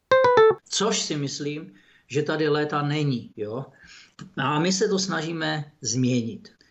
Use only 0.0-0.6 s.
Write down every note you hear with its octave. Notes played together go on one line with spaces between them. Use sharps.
C5
B4
A4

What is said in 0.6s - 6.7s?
Což si myslím, že tady léta není. Jo? A my se to snažíme změnit.